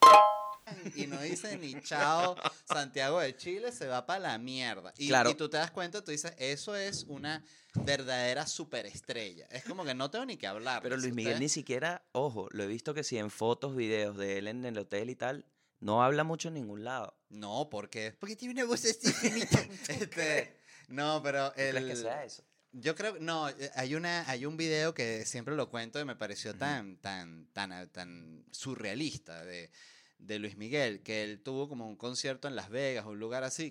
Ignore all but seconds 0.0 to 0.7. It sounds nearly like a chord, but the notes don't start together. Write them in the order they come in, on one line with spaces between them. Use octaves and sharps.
C6 E5 D#5 G#5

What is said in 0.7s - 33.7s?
Y no dice ni chao, Santiago de Chile se va para la mierda. Y, Claro. y tú te das cuenta, tú dices, eso es una verdadera superestrella. Es como que no tengo ni que hablar. Pero Luis Miguel ni siquiera, ojo, lo he visto que sí en fotos, videos de él en el hotel y tal, no habla mucho en ningún lado. No, porque porque tiene una voz así finita. este, no, pero ¿Tú ¿Crees el, que sea eso? yo creo no, eh, hay una hay un video que siempre lo cuento y me pareció tan tan tan tan surrealista de de Luis Miguel, que él tuvo como un concierto en Las Vegas, un lugar así,